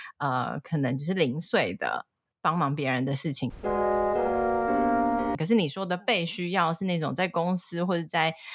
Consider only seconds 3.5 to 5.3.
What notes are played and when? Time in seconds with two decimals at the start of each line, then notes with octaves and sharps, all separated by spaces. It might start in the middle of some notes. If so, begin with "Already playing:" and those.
3.64 G#3 F#4 B4 D5 F#5
4.15 A#3 F#4 B4 D5 F#5
4.67 B3 D4 G4 C5 F5
5.19 D4 G4 C5 F5